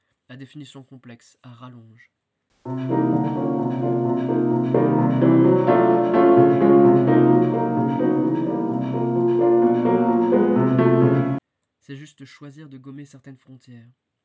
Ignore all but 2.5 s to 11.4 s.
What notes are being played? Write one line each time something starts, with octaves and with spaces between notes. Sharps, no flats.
C3
E3 G3 A#3 D#4
D3
F3 A#3 C#4
C3
F3 A#3 D4 F4
C3
F3 A#3 D#4
C3
D#3 G3 A#3 D#4
C3
E3 G3 C4
F#3
A3 D4 F4
F3
A3 C#4 F4
C#3
F3 G#3 C#4 F4
C3
F3 A#3 D#4
F#3
A#3 D#4
C#3
F#3 B3 D#4
E3
G3 A#3
C3
F3 A#3
F3
A#3 D4 F4
B2
F#3 A#3
F3
G#3 B3
C3
F3 A3
C#3